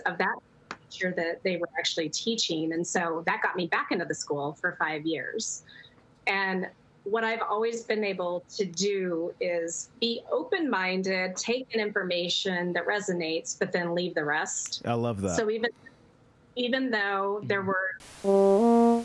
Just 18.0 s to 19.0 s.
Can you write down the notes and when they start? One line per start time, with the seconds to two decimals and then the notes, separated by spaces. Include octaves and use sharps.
18.25 G3
18.60 A#3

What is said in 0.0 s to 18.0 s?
of that nature that they were actually teaching and so that got me back into the school for five years and what I've always been able to do is be open minded, take in information that resonates, but then leave the rest. I love that. So even even though there mm-hmm. were